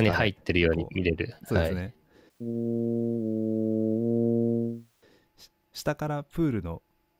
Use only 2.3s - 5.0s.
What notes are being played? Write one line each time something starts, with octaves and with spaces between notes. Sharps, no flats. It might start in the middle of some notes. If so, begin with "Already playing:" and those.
A#2
A2
A#2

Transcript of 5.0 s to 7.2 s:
し下からプールの